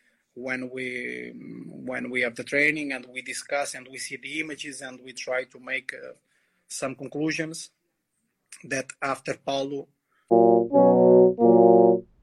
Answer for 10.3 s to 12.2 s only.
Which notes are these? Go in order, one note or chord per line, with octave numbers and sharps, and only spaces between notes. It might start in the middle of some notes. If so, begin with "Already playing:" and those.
Already playing: A#2 F#3
B2 F#3 C#4
A#2 F#3 A#3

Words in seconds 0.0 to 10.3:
when we when we have the training and we discuss and we see the images and we try to make uh, some conclusions that after Paulo